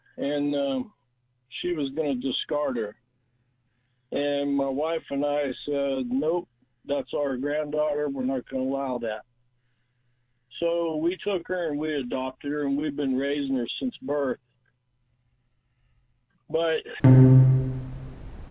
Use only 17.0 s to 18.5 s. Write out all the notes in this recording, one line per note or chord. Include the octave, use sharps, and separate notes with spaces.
C3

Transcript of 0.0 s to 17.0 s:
and um, she was going to discard her. And my wife and I said, nope, that's our granddaughter. We're not going to allow that. So we took her and we adopted her, and we've been raising her since birth. But